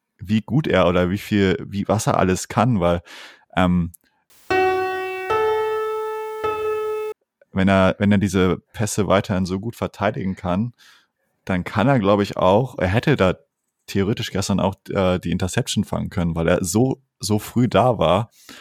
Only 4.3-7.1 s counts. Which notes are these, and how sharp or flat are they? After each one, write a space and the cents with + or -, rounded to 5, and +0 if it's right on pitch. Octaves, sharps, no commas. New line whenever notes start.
F#4 +20
A4 -20
A4 -40